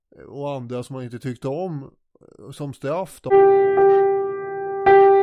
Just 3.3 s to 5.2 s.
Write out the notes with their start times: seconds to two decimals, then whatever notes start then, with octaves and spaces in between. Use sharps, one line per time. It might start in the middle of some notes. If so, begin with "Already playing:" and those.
Already playing: G4
3.77 G4
4.86 G4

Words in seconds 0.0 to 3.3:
och andra som man inte tyckte om som straff då